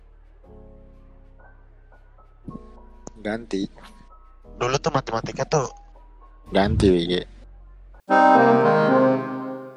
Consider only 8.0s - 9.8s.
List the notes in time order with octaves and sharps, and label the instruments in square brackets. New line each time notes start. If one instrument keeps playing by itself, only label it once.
[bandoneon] G3 C4 D#4
[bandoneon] C3 [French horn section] A#3
[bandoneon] D#3 G#3
[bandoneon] C3 [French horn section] C4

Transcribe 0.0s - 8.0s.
Ganti. dulu tuh matematika tuh Ganti BG.